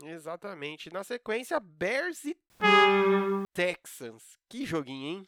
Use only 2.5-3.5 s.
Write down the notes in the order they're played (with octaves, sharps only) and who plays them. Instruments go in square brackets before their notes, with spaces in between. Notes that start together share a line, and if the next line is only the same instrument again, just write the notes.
[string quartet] G3 [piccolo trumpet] G#4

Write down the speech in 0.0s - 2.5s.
Exatamente. Na sequência, Bears e